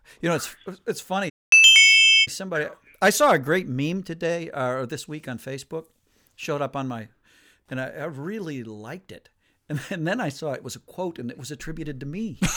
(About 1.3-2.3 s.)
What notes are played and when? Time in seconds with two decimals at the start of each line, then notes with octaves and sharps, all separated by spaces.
1.52 E7
1.64 G7
1.76 C#7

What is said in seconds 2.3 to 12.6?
Somebody I saw a great meme today uh, or this week on Facebook, showed up on my, and I, I really liked it. And, and then I saw it was a quote and it was attributed to me.